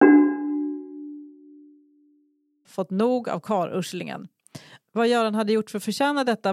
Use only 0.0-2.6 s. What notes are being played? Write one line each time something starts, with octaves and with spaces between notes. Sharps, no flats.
D4 F#4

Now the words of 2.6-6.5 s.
fått nog av karurslingen. Vad Göran hade gjort för att förtjäna detta